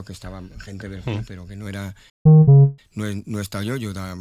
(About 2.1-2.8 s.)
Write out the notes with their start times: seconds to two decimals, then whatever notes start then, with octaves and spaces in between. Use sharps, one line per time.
2.25 D#3
2.47 C#3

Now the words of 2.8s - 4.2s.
no, no he estado yo, yo